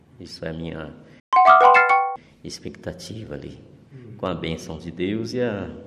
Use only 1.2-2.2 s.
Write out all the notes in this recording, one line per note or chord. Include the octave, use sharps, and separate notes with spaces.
F#5 C6
E5 F#5 D6 D#6 F6
B4 F#5 G5 B5 C6
F6 A6 C7 C#7 E7
G5 C#6 C#7